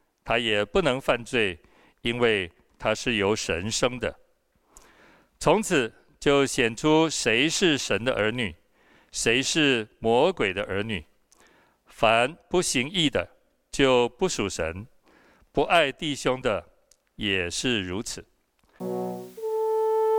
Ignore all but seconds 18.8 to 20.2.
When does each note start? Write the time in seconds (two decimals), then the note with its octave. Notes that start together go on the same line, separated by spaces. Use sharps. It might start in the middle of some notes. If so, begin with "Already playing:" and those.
Already playing: B2 F#3
19.38 A4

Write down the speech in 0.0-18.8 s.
他也不能犯罪，因为他是由神生的。从此就显出谁是神的儿女，谁是魔鬼的儿女。凡不行义的，就不属神；不爱弟兄的，也是如此。